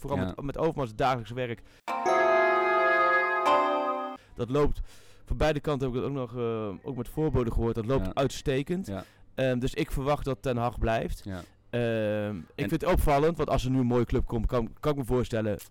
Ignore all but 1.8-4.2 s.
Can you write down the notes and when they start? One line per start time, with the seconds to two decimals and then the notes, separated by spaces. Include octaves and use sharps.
1.88 A#3 C4
2.06 F3 F#4 G#4 E5 D#6
3.46 C4 D4 C5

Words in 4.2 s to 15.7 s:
Dat loopt voor beide kanten, heb ik het ook nog ook met voorboden gehoord. Dat loopt uitstekend. Ehm, dus ik verwacht dat Ten Hag blijft. Ja. Ehm, ik vind het opvallend, want als er nu een mooie club komt, kan, kan ik me voorstellen.